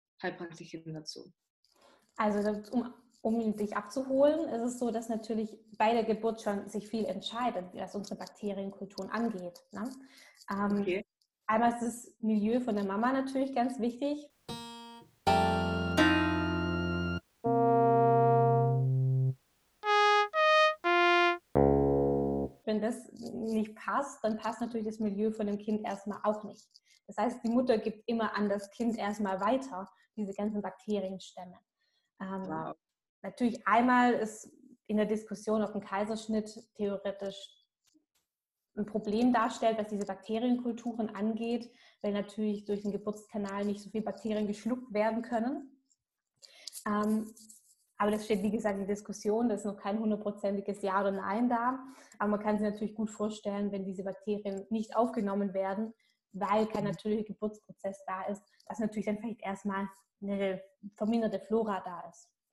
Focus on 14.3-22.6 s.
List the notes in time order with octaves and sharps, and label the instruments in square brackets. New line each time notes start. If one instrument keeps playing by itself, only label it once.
[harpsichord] A#3
[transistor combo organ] F2 F6 [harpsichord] G3 A3 A#3 [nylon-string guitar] G5 [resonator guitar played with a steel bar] A5
[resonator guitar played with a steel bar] F3 C4 D#4 [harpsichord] E4
[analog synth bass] C3 [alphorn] A#3
[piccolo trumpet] G#4
D#5
F4
[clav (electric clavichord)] C#2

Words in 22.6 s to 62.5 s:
Wenn das nicht passt, dann passt natürlich das Milieu von dem Kind erstmal auch nicht. Das heißt, die Mutter gibt immer an das Kind erstmal weiter, diese ganzen Bakterienstämme. Ähm, wow. Natürlich einmal ist in der Diskussion, ob ein Kaiserschnitt theoretisch ein Problem darstellt, was diese Bakterienkulturen angeht, weil natürlich durch den Geburtskanal nicht so viele Bakterien geschluckt werden können. Ähm, aber das steht, wie gesagt, in Diskussion. Da ist noch kein hundertprozentiges Ja oder Nein da. Aber man kann sich natürlich gut vorstellen, wenn diese Bakterien nicht aufgenommen werden, weil kein natürlicher Geburtsprozess da ist, dass natürlich dann vielleicht erstmal eine verminderte Flora da ist.